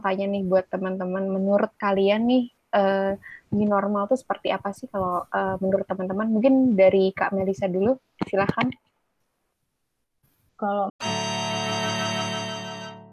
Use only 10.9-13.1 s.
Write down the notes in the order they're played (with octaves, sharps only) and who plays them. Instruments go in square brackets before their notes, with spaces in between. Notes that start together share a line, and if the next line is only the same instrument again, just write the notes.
[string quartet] A2 D3 F#3 E5 A#5 G6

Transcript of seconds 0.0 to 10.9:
tanya nih buat teman-teman, menurut kalian nih, uh, new normal itu seperti apa sih kalau uh, menurut teman-teman? Mungkin dari Kak Melisa dulu, silahkan. Kalau